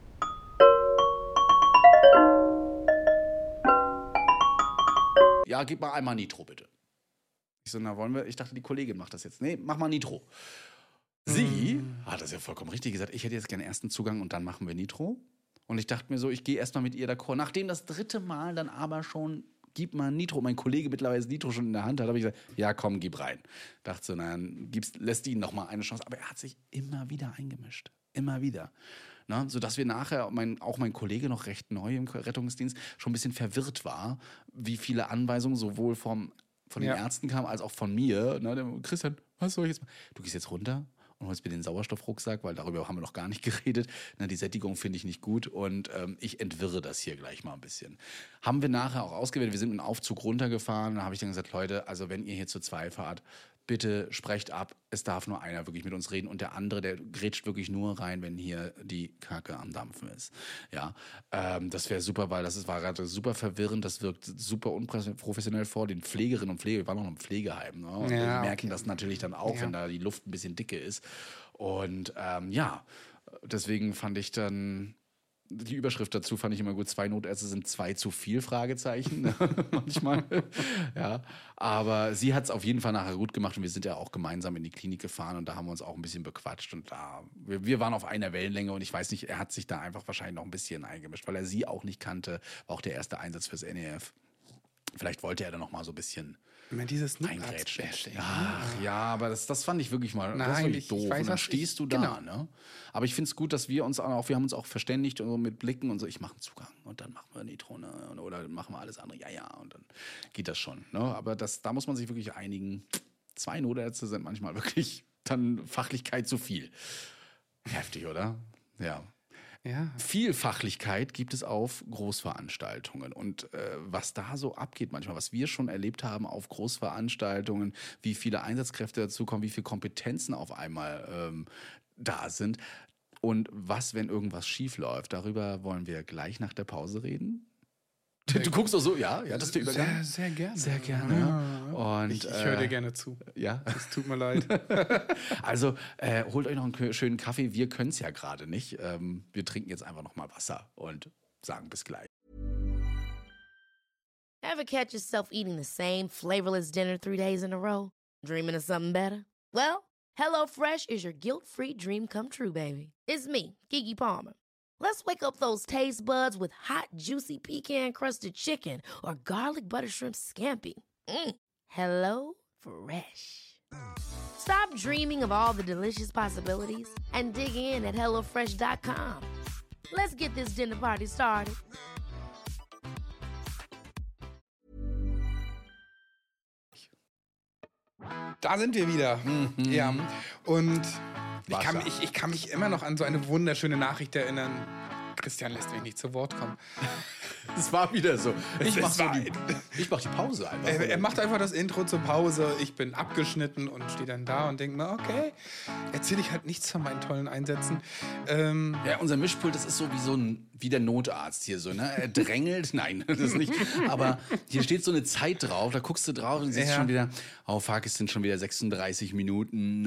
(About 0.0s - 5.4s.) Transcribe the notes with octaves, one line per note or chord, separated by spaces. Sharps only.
D#6
F#4 A#4 C#5
C#6
C#6
C#6
C#6
B5
F5
D#5
C#5
D#4 F#4 B4
D#5
D#5
C#4 F#4 B4
G#5
B5
C#6
D#6
C#6
D#6
C#6
F#4 C#5